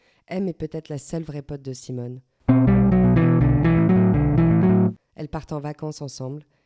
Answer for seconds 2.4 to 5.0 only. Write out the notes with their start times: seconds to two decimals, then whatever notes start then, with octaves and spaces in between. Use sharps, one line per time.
2.49 B2 C4
2.67 B1 G3
2.85 B1
2.92 F#3
3.04 B2
3.16 E3
3.22 B2
3.41 B1 D3
3.59 B1
3.64 E3
3.77 A2
3.89 F#3
3.96 A2
4.13 B1 D3
4.32 B1
4.38 E3
4.51 A2
4.63 F#3
4.69 A2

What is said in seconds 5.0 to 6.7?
Elles partent en vacances ensemble,